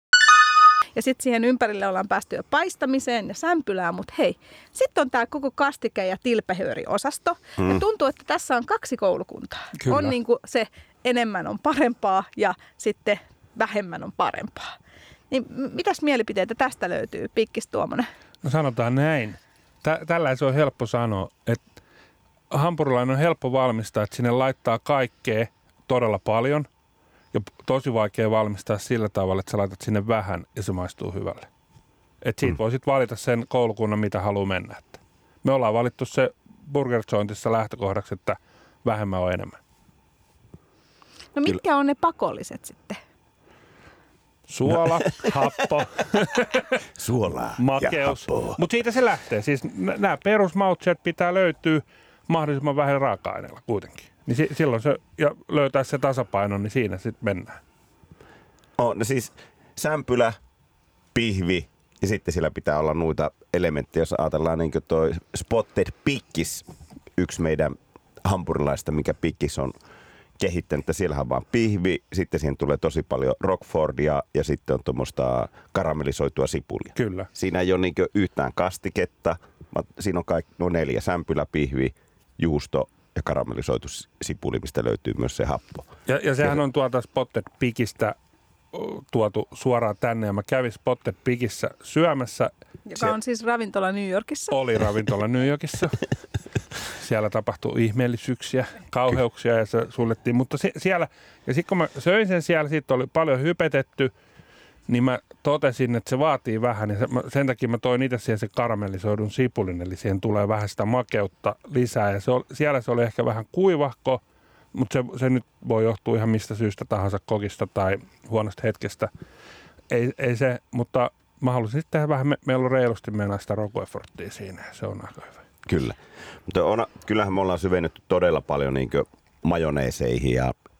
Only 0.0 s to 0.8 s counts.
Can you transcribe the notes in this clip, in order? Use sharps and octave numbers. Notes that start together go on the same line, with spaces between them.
F#6
A6
D#6